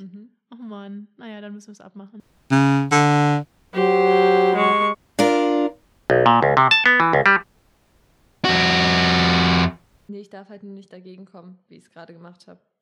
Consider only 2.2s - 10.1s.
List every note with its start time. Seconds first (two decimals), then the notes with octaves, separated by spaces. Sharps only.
2.51 C#3
2.91 D3
3.74 F#3 G4 C5
4.55 G#3 C#6
5.19 D4 F4 A#4
6.10 B1
6.26 A#2
6.42 C#2
6.57 C3
6.71 A5
6.86 B3
7.00 E3
7.13 C#2
7.26 G3
8.45 F2 F#4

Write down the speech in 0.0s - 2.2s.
Mhm. Oh Mann. Naja, dann müssen wir es abmachen.